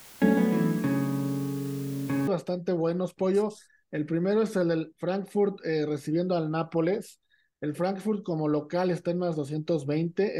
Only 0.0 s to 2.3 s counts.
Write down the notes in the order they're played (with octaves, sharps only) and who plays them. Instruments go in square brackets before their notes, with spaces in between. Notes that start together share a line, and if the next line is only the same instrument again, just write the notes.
[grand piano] F#3 A3 D4 A4 [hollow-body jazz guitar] C#4
[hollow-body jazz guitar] B3
E3
C#3
C#3